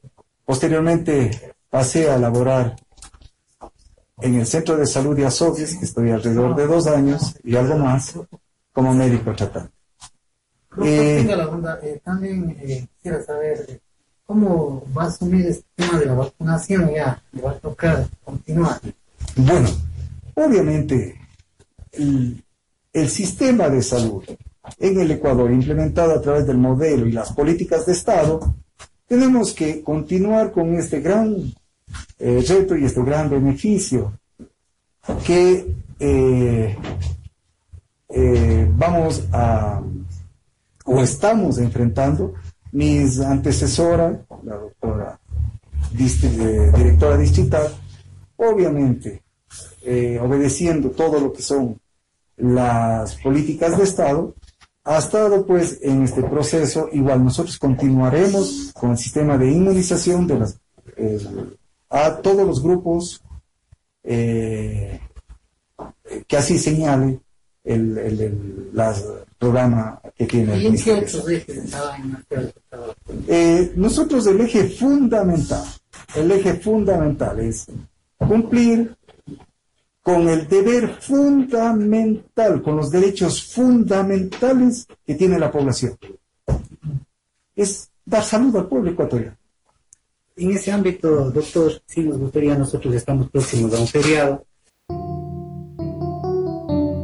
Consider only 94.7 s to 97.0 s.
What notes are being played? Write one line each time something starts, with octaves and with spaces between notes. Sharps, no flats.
F2 D3 F#3 F4
F2 D3 F#3 E4
F4
F#4
E4
F2 C#3 F#3 D4